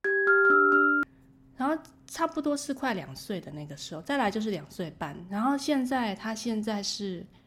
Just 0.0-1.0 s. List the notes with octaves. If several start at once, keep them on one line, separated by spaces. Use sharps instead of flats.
G4 G#6
G4 F6
F6
D4 E6
D4 F6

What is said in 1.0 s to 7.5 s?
然后差不多是快两岁的那个时候，再来就是两岁半，然后现在他现在是